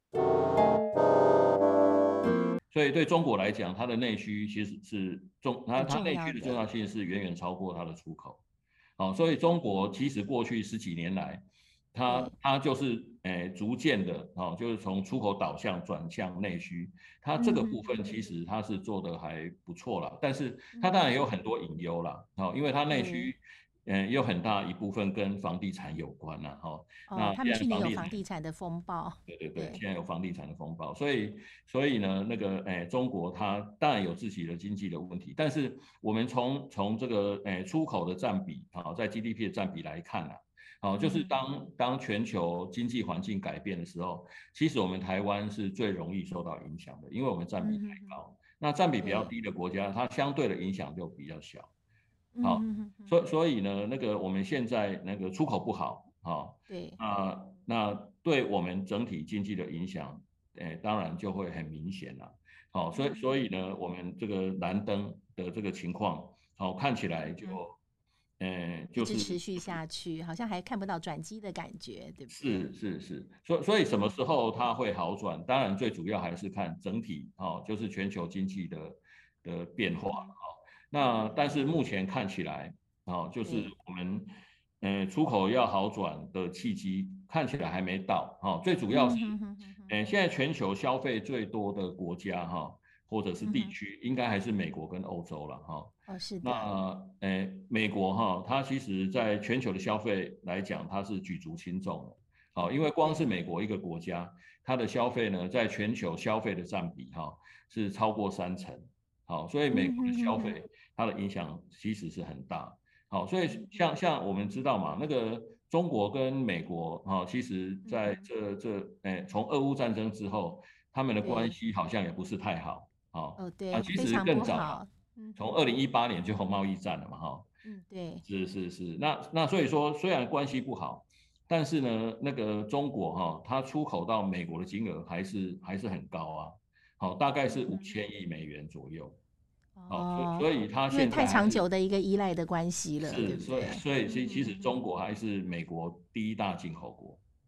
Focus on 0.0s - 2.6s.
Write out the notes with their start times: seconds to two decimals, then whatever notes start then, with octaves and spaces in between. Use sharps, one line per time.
0.15 F#2 C3 D#3 F#4 A4
0.57 A3 D#5 F5 G#5
0.95 G2 C3 F3 D#4 G#4
1.60 A3 D4 E4
2.23 F3 A#3 C4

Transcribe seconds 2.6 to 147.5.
所以对中国来讲，它的内需其实是重，它它内需的重要性是远远超过它的出口。好，所以中国其实过去十几年来，它它就是诶逐渐的哦，就是从出口导向转向内需，它这个部分其实它是做的还不错啦，但是它当然也有很多隐忧啦，哦，因为它内需。嗯，有很大一部分跟房地产有关了哈。哦，那他们去年有房地产的风暴。对对对，现在有房地产的风暴，所以所以呢，那个诶，中国它当然有自己的经济的问题，但是我们从从这个诶出口的占比啊，在 GDP 的占比来看呢，好，就是当当全球经济环境改变的时候，其实我们台湾是最容易受到影响的，因为我们占比太高。那占比比较低的国家，它相对的影响就比较小。好，所所以呢，那个我们现在那个出口不好，啊，对，啊，那对我们整体经济的影响，诶，当然就会很明显了。好，所以所以呢，我们这个蓝灯的这个情况，好，看起来就，嗯，就是持续下去，好像还看不到转机的感觉，对不对？是是是，所以所以什么时候它会好转？当然最主要还是看整体，哦，就是全球经济的的变化，啊。那但是目前看起来，啊，就是我们，呃，出口要好转的契机看起来还没到，哈，最主要是，呃，现在全球消费最多的国家，哈，或者是地区，应该还是美国跟欧洲了，哈。哦，是的。那，呃，美国哈，它其实在全球的消费来讲，它是举足轻重的，好，因为光是美国一个国家，它的消费呢，在全球消费的占比，哈，是超过三成。好，所以美国的消费它的影响其实是很大。好，所以像像我们知道嘛，那个中国跟美国哈，其实在这这诶，从俄乌战争之后，他们的关系好像也不是太好。好，哦对，啊，其实更早，从二零一八年就红贸易战了嘛，哈。嗯，对，是是是。那那所以说，虽然关系不好，但是呢，那个中国哈，它出口到美国的金额还是还是很高啊。好，大概是五千亿美元左右。哦，所以它现在太长久的一个依赖的关系了。是，所以所以其其实中国还是美国第一大进口国。